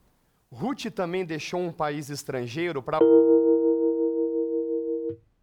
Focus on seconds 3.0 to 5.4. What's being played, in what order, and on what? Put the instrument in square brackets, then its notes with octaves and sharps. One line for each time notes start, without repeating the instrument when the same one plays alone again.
[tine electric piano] E4 A#4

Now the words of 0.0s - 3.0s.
Ruth também deixou um país estrangeiro para